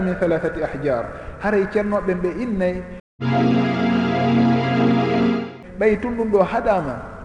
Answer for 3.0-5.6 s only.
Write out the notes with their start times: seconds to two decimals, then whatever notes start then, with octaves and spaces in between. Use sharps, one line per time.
3.19 F#2 C3 A#3 E4 G#4 F5